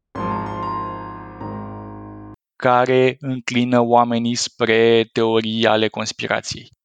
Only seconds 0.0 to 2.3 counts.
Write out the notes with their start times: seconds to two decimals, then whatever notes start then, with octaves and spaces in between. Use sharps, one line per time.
0.15 G#1 G#2 F3 C6
0.31 A#5
0.46 C6
0.63 A#5
1.40 G#1 G#2 D#3 A#5